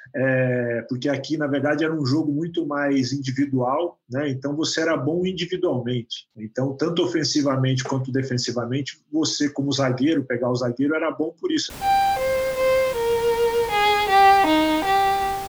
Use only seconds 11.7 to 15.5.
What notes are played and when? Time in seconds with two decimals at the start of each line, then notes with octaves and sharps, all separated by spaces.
11.81 G5
12.19 C5
12.57 C5
12.96 A#4
13.71 G#4
14.09 G4
14.46 D#4
14.85 G4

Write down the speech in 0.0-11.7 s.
é, porque aqui, na verdade, era um jogo muito mais individual, né? então você era bom individualmente. Então, tanto ofensivamente quanto defensivamente, você, como zagueiro, pegar o zagueiro era bom por isso,